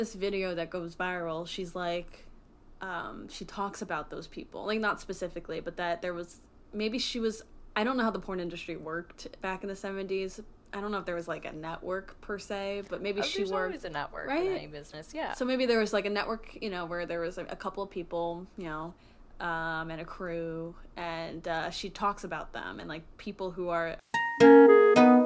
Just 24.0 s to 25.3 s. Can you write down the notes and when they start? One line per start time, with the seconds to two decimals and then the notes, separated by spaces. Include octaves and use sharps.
24.14 A#5
24.40 A#3 C#4 A#4
24.68 G#4
24.96 B3 D#4 B4